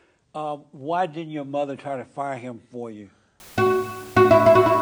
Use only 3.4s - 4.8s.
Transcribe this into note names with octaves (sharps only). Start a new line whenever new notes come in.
F#4
F#4
E4
E4
F#4
E4